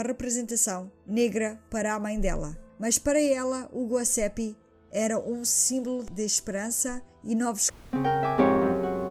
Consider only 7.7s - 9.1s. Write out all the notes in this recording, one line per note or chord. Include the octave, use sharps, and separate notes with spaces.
C#3 C4
A#4 G5
E5 G#5 D6
F2 G#2 C4 G4 C5 C#5
F#2
F#4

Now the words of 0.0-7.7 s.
representação negra para a mãe dela, mas para ela o Guacepi era um símbolo de esperança e novos